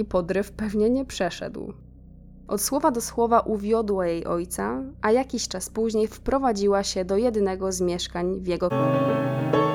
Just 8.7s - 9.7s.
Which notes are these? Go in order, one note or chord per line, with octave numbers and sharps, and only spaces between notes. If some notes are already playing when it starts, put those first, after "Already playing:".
Already playing: C3 A3 C#4 A4 C#5
D#3
C#4
A3
C3
D#3
D#3 A4 C#5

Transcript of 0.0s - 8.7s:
podryw pewnie nie przeszedł. Od słowa do słowa uwiodła jej ojca, a jakiś czas później wprowadziła się do jednego z mieszkań w jego